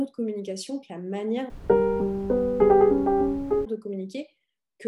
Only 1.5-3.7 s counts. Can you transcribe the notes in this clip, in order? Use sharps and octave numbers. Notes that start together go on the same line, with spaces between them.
G3 A#4
G3
B3
G3 G#4
G4
G#4
C#4
G4
C#4
G#4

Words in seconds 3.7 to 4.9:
de communiquer, que